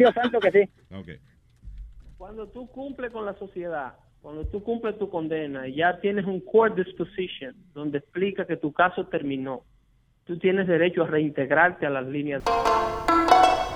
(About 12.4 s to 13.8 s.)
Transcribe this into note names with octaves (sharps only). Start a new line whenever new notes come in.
A#3 C4
A3 F4
E4
F#4 F#5
E5